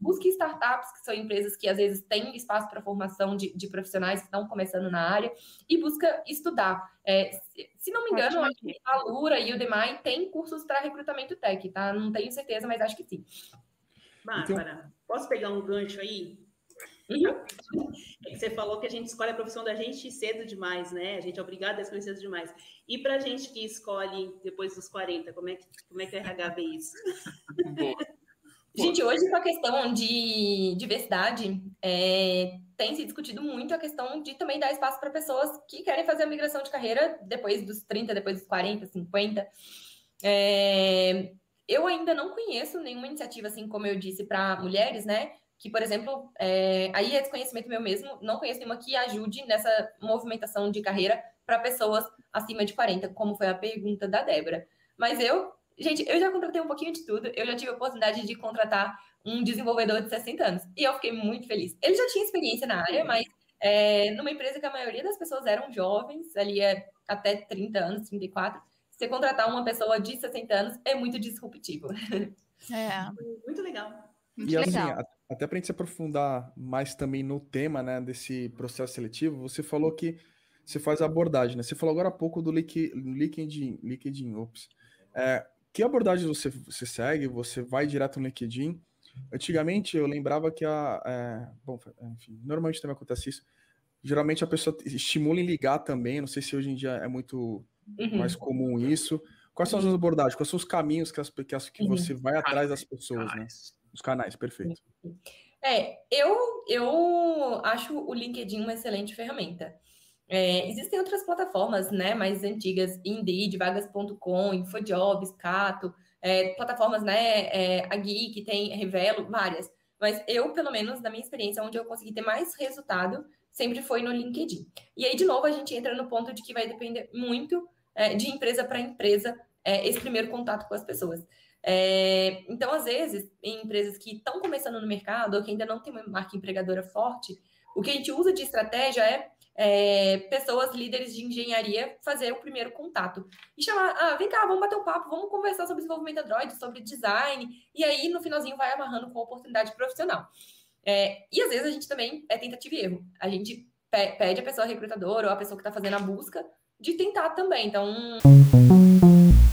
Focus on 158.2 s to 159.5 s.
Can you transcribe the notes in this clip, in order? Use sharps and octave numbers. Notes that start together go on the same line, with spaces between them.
C#3
B2
F#3
F3
A#1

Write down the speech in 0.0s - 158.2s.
Busque startups, que são empresas que às vezes têm espaço para formação de, de, profissionais que estão começando na área, e busca estudar. É, se, se, não me engano, a Lura e o Demai têm cursos para recrutamento tech, tá? Não tenho certeza, mas acho que sim. Bárbara, então... posso pegar um gancho aí? Uhum. É que você falou que a gente escolhe a profissão da gente cedo demais, né? A gente é obrigado a escolher cedo demais. E para a gente que escolhe depois dos 40, como é que, como é que o RH vê isso? Gente, hoje com a questão de diversidade, é, tem se discutido muito a questão de também dar espaço para pessoas que querem fazer a migração de carreira depois dos 30, depois dos 40, 50. É, eu ainda não conheço nenhuma iniciativa, assim como eu disse, para mulheres, né? Que, por exemplo, é, aí é desconhecimento meu mesmo, não conheço nenhuma que ajude nessa movimentação de carreira para pessoas acima de 40, como foi a pergunta da Débora. Mas eu, gente, eu já contratei um pouquinho de tudo, eu já tive a oportunidade de contratar um desenvolvedor de 60 anos, e eu fiquei muito feliz. Ele já tinha experiência na área, mas é, numa empresa que a maioria das pessoas eram jovens, ali é até 30 anos, 34, você contratar uma pessoa de 60 anos é muito disruptivo. É. Muito legal. Muito e assim, legal. a- até para a gente se aprofundar mais também no tema, né, desse processo seletivo, você falou que você faz a abordagem, né? Você falou agora há pouco do Link- LinkedIn, LinkedIn, ops. É, que abordagem você, você segue? Você vai direto no LinkedIn? Antigamente eu lembrava que a, é, bom, enfim, normalmente também acontece isso. Geralmente a pessoa estimula em ligar também. Não sei se hoje em dia é muito Uhum. mais comum isso. Quais são as abordagens? Quais são os caminhos que, as, que, as- que Uhum. você vai atrás das pessoas, né? Os canais, perfeito. É, eu, eu acho o LinkedIn uma excelente ferramenta. É, existem outras plataformas, né, mais antigas, Indeed, Vagas.com, Infojobs, Cato, é, plataformas, né, é, a Geek, tem Revelo, várias. Mas eu, pelo menos, na minha experiência, onde eu consegui ter mais resultado, sempre foi no LinkedIn. E aí, de novo, a gente entra no ponto de que vai depender muito é, de empresa para empresa é, esse primeiro contato com as pessoas. É, então, às vezes, em empresas que estão começando no mercado ou que ainda não tem uma marca empregadora forte, o que a gente usa de estratégia é, é, pessoas líderes de engenharia fazer o primeiro contato e chamar, ah, vem cá, vamos bater um papo, vamos conversar sobre desenvolvimento Android, sobre design, e aí no finalzinho vai amarrando com a oportunidade profissional. É, e às vezes a gente também é tentativa e erro. A gente pe- pede a pessoa recrutadora ou a pessoa que está fazendo a busca de tentar também. Então,